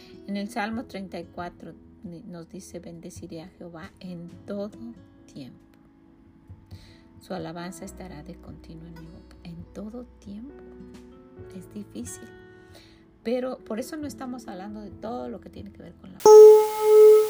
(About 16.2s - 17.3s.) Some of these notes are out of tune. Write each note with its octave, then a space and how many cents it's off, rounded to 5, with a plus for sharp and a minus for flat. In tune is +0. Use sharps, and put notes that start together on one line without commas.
A4 -45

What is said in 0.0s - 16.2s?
En el Salmo 34 nos dice, bendeciré a Jehová en todo tiempo. Su alabanza estará de continuo en mi boca, en todo tiempo. Es difícil. Pero por eso no estamos hablando de todo lo que tiene que ver con la